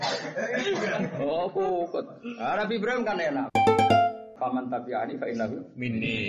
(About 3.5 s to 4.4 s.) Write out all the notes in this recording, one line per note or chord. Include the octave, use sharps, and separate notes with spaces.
G5
A4
G5
F5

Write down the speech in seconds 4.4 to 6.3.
Paman tabi'ani fa innahu Minni.